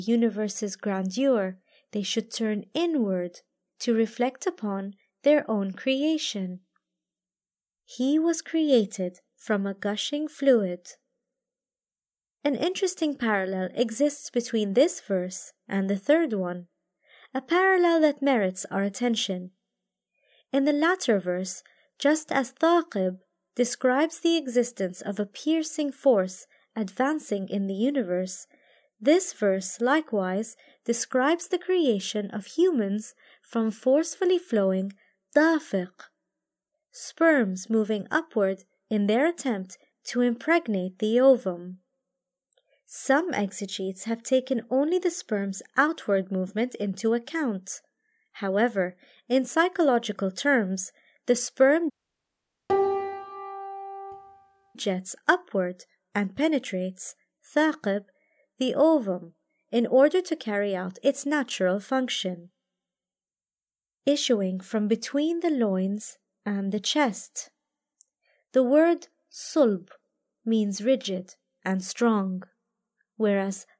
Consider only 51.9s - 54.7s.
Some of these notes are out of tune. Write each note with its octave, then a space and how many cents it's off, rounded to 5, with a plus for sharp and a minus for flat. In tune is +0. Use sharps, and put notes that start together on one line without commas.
G4 +0 G#5 +0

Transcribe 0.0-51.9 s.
universe's grandeur, they should turn inward to reflect upon their own creation. He was created from a gushing fluid. An interesting parallel exists between this verse and the third one, a parallel that merits our attention. In the latter verse, just as Thaqib describes the existence of a piercing force advancing in the universe, this verse likewise describes the creation of humans from forcefully flowing dafiq, sperms moving upward in their attempt to impregnate the ovum. Some exegetes have taken only the sperm's outward movement into account. However, in psychological terms, the sperm